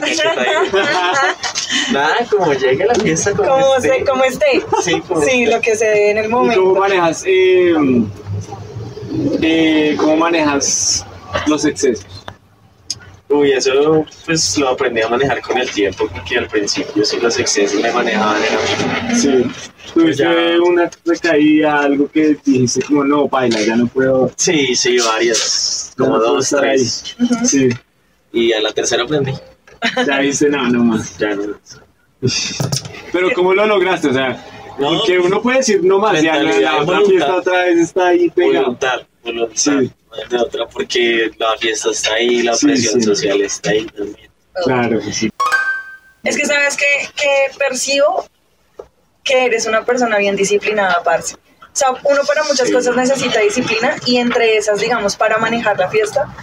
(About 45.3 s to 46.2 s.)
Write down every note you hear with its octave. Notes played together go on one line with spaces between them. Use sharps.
C#6
D#6
G6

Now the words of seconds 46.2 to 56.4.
Es que sabes que, que percibo que eres una persona bien disciplinada, parce. O sea, uno para muchas Sí. cosas necesita disciplina y entre esas, digamos, para manejar la fiesta,